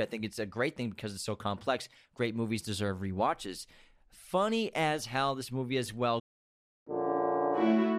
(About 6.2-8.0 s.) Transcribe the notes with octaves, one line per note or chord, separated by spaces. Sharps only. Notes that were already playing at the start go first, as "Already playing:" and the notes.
A#1 D3 C#4
A3 E4 F#4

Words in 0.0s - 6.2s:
I think it's a great thing because it's so complex. Great movies deserve rewatches. Funny as hell, this movie as well.